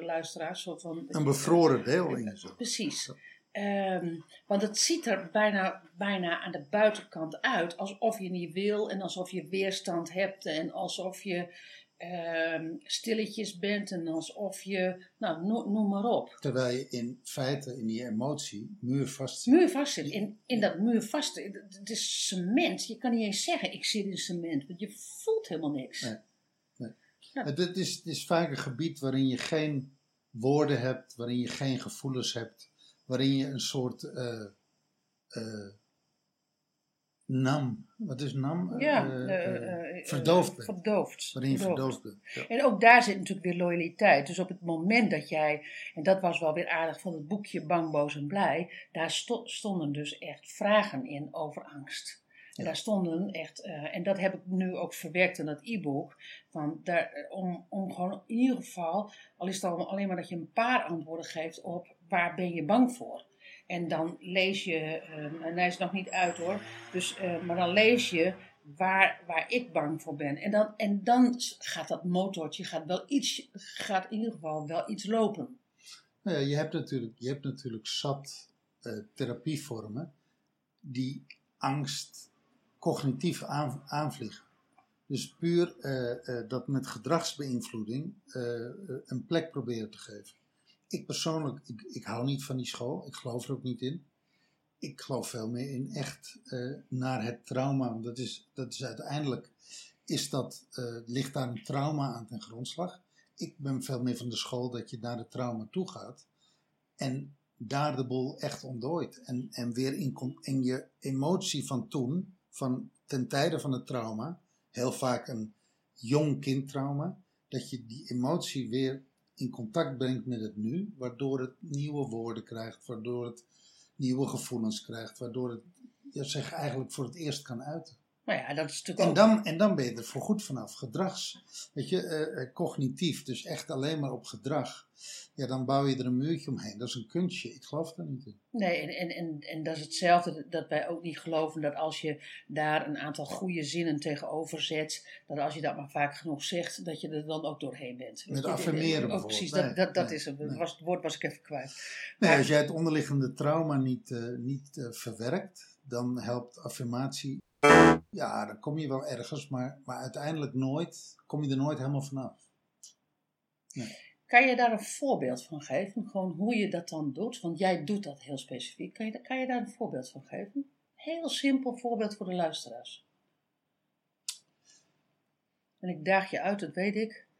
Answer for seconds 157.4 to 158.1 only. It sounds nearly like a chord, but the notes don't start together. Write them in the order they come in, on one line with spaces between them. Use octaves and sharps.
D3 E3 E2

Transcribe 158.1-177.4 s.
Ja, dan kom je wel ergens, maar, maar uiteindelijk nooit, kom je er nooit helemaal vanaf. Kan je daar een voorbeeld van geven? Gewoon hoe je dat dan doet? Want jij doet dat heel specifiek. Kan je, kan je daar een voorbeeld van geven? Heel simpel voorbeeld voor de luisteraars. En ik daag je uit, dat weet ik.